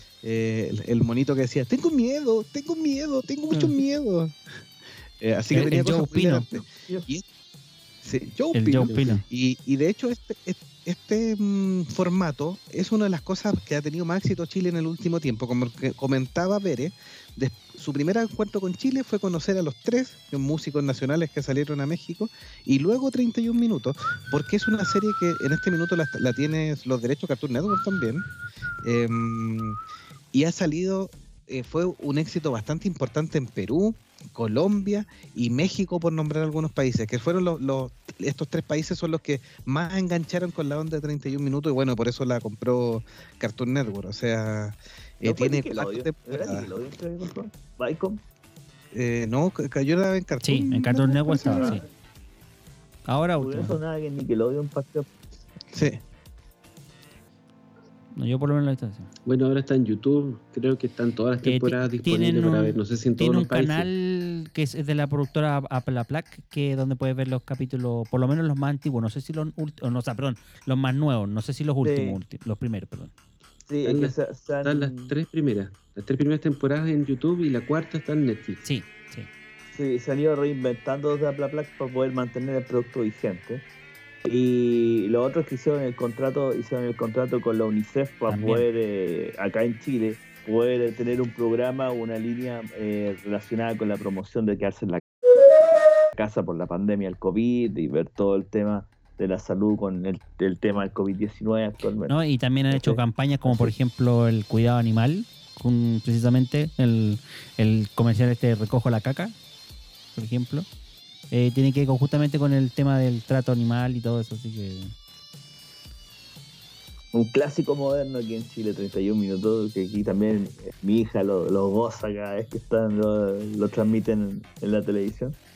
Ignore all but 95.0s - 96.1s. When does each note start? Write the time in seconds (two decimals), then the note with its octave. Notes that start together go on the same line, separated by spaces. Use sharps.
95.24 B4
95.37 C#5
95.49 D#5
95.61 E5
95.73 D#5
95.90 D#5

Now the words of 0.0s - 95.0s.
eh, el, el monito que decía, tengo miedo, tengo miedo, tengo mucho Mm. miedo. Eh, así que El- tenía el cosas Joe Pino. Y- sí, Joe El Pino. Joe Pino. Y, y de hecho este, este, este, mm, formato es una de las cosas que ha tenido más éxito Chile en el último tiempo. Como que comentaba Pérez, de- su primer encuentro con Chile fue conocer a los tres músicos nacionales que salieron a México y luego 31 minutos, porque es una serie que en este minuto la, la tiene los derechos Cartoon Network también. em, y ha salido, eh, fue un éxito bastante importante en Perú, Colombia y México, por nombrar algunos países, que fueron los, los- estos tres países son los que más engancharon con la onda de 31 minutos y bueno, por eso la compró Cartoon Network, o sea, eh, ¿No tiene comprado? ¿Viacom? Eh, no, ca- cayó la en Cartoon Sí, en Cartoon Network estaba, sí. Ahora Por eso último. nada que Nickelodeon partió. Sí. No, yo por lo menos la así. Bueno, ahora está en YouTube, creo que están todas las Eh, temporadas disponibles tienen para un- ver, no sé si en todos Tiene los un países. canal que es de la productora Apple Plac, que donde puedes ver los capítulos, por lo menos los más antiguos, no sé si los últimos, no, o sea, perdón, los más nuevos, no sé si los últimos, los primeros, perdón. Sí, es Están que las- Están tres primeras, las tres primeras temporadas en YouTube y la cuarta está en Netflix. Sí, sí. sí, se han ido reinventando desde Apple Plac para poder mantener el producto vigente. Y los otros que hicieron el contrato, hicieron el contrato con la UNICEF para También. poder, eh, acá en Chile, poder tener un programa una línea eh, relacionada con la promoción de quedarse en la